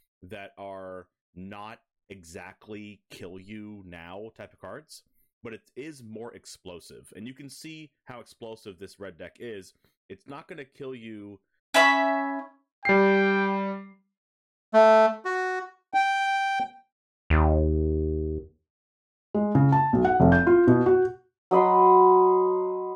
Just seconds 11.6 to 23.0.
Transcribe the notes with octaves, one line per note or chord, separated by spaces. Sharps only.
C#4 E5 B5 E6
G3 G5 C7
A3
F#4
G5
D#2
G#3
C#3
A5
B1
F#5
F1
G6
F4
B2
F#4
F#3 D#5 B5 C6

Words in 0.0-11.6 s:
that are not exactly kill you now type of cards, but it is more explosive. And you can see how explosive this red deck is. It's not going to kill you.